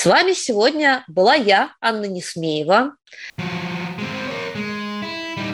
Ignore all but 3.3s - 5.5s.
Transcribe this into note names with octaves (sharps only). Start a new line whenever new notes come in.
F3 F#3
G#3 C4
A#4 C#5
G#3
E4
G3 D#4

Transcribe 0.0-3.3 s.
вами сегодня была я, Анна Несмеева,